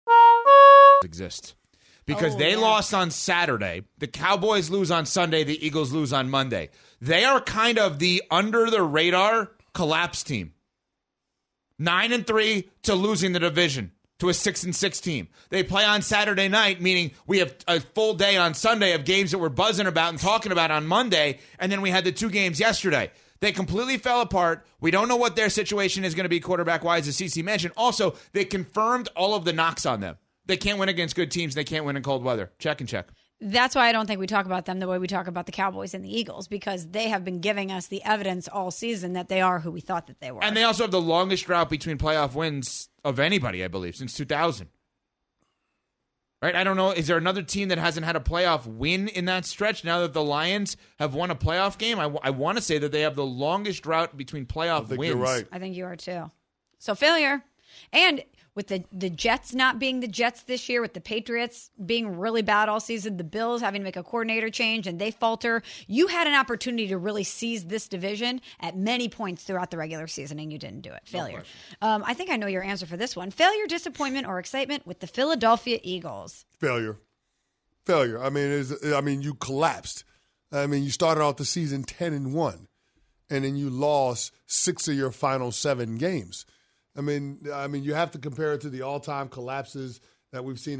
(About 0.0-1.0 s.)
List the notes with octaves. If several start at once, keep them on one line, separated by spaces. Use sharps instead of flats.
A#4
C#5